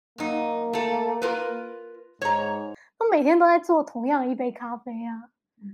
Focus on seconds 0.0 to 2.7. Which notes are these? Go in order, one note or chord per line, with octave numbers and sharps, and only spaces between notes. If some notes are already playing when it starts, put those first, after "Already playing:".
F#2 A#3 D#4
A3 A4
F4 A#4 B4
G#2 C#5 A#5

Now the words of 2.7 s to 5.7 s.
他每天都在做同样一杯咖啡啊，